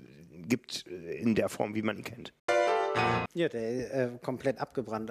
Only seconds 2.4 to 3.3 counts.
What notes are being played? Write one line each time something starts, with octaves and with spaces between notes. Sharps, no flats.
F4 B4 D5 F5
G4 A4
B1 F2 A#2 F#5 D#7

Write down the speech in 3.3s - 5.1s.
Ja, der äh, komplett abgebrannt.